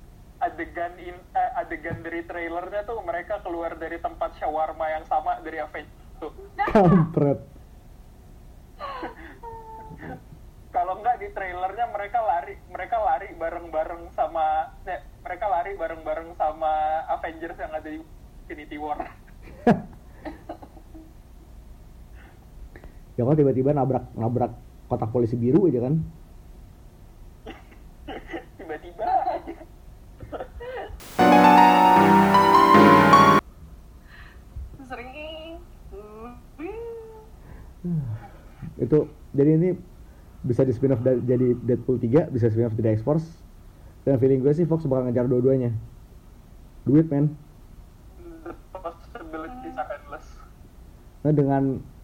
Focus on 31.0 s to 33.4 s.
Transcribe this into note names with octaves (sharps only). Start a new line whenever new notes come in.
A#2 F#3 B3 D4 F4 F#5
G#5
A5
A#5
G2 E3 G3
B5
C6
G2 D#3 G#3 C#4 F4
C#6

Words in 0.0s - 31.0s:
adegan in eh, adegan dari trailernya tuh mereka keluar dari tempat shawarma yang sama dari Avengers tuh. Kampret kalau nggak di trailernya mereka lari mereka lari bareng-bareng sama eh, mereka lari bareng-bareng sama Avengers yang ada di Infinity War. Ya kalau tiba-tiba nabrak nabrak kotak polisi biru aja kan? Tiba-tiba aja.